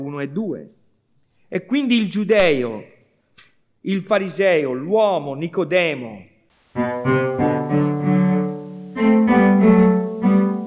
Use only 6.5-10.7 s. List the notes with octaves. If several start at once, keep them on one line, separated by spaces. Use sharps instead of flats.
B2
C3
B2 D3
D3 F#3
D3 F#3
A3 C4
G3 B3
F#3 A3
G3 B3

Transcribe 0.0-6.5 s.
1 e 2. E quindi il giudeo, il fariseo, l'uomo Nicodemo,